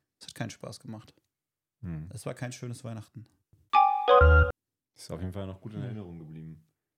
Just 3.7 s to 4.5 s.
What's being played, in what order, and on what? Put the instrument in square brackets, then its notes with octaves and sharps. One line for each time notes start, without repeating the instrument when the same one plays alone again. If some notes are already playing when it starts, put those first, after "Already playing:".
[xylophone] G5 G#5 D6
[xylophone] B4 C#5 C6 [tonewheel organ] F#5 D#6
[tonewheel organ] D#2 F6